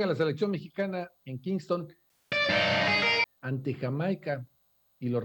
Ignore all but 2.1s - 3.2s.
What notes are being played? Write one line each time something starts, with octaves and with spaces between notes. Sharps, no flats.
D5
G2 D#4
G#4
A#4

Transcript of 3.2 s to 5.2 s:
ante Jamaica y los